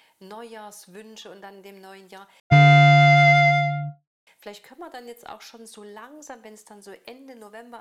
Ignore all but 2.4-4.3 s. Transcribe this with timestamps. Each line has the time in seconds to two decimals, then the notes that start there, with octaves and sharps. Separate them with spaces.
2.52 D3 F5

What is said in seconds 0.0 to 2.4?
Neujahrswünsche und dann dem neuen Jahr.